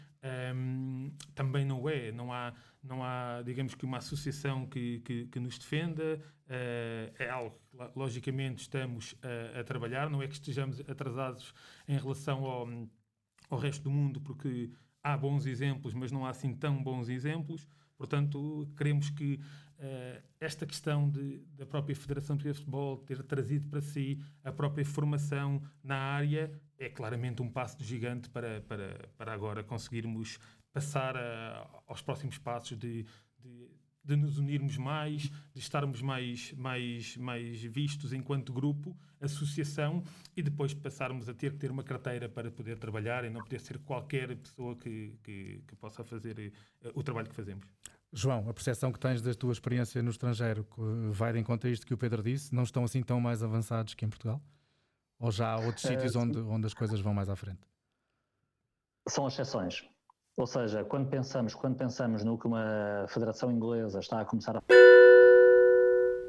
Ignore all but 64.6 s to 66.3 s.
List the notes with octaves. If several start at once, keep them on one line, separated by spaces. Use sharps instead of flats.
F#4 B4 F#6 A6